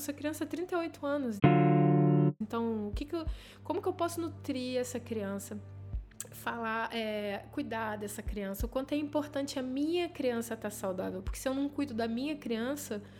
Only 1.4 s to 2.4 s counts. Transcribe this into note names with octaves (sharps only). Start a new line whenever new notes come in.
D3 F#3 F4